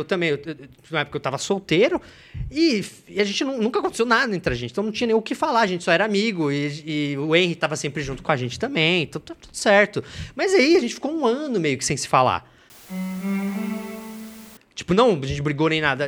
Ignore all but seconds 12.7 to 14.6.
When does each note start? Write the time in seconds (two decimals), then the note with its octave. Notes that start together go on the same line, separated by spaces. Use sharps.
12.89 F#3
13.21 G3
13.52 A3